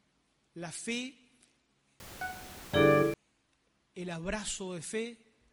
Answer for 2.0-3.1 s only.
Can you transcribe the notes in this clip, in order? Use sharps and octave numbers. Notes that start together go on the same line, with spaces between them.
F#5
G1 G2 E4 G#4 A4 D5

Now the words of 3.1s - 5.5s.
el abrazo de fe